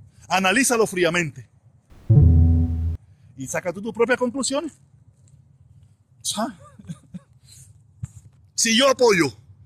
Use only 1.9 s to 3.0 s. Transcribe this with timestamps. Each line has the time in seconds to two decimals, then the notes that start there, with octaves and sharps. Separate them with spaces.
2.10 A2
2.15 D3
2.21 E2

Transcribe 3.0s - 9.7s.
y saca tú tus propias conclusiones. Si yo apoyo